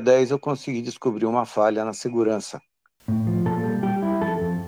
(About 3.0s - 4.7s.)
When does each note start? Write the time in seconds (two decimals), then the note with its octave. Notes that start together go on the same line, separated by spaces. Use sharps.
3.08 A2
3.27 F3
3.45 A#2 A4
3.64 G3
3.83 G3 G4
4.02 E4
4.21 F2 A4
4.40 F2